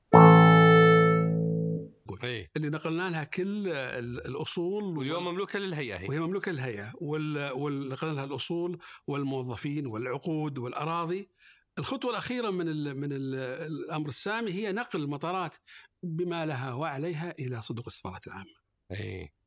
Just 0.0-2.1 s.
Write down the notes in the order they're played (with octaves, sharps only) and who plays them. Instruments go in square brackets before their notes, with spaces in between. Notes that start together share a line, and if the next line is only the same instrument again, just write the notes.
[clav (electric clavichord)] A1 [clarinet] A4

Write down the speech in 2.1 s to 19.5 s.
نقول. إي. اللي نقلنا لها كل ال- الأصول واليوم مملوكة للهيئة هي. وهي مملوكة للهيئة. وال- ونقلنا لها الأصول والموظفين والعقود والأراضي. الخطوة الأخيرة من ال من ال الأمر السامي هي نقل المطارات بما لها وعليها إلى صندوق الاستثمارات العامة. إي.